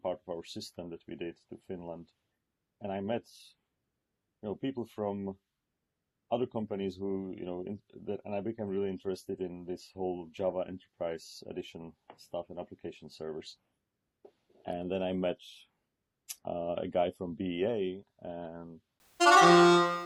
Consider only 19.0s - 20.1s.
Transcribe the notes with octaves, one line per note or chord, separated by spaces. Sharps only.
F4
D4
F#4
G4
F3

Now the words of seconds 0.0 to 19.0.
part of our system that we did to Finland, and I met, you know, people from other companies who, you know, in, that, and I became really interested in this whole Java Enterprise Edition stuff and application servers. And then I met uh, a guy from BEA, and